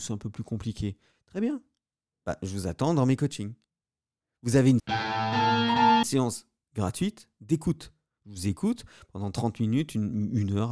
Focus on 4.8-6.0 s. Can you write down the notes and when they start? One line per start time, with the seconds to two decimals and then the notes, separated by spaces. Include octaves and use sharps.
4.89 A2 G5
5.32 A#3 A5
5.68 A#5
5.76 A#3 A5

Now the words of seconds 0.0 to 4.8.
c'est un peu plus compliqué. Très bien. Bah, je vous attends dans mes coachings. Vous avez une